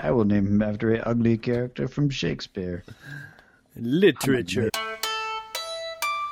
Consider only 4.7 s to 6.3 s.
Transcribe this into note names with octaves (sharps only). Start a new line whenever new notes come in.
A3
A4
E5
D6